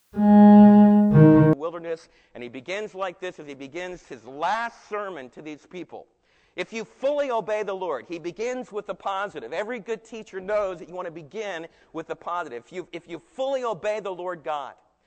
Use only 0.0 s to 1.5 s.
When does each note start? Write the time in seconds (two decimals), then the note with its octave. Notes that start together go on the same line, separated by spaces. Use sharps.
0.17 G#3
1.12 D#3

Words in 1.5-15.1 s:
wilderness, and he begins like this as he begins his last sermon to these people. If you fully obey the Lord, he begins with the positive. Every good teacher knows that you want to begin with the positive. If you, if you fully obey the Lord God,